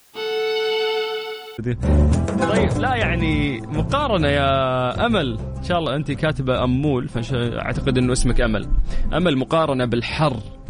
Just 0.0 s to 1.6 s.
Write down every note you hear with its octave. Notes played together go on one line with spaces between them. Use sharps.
A4 F#5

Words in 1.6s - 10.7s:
دي. طيب لا يعني مقارنة يا أمل. إن شاء الله أنت كاتبة أمول فأعتقد إنه اسمك أمل. أمل مقارنة بالحر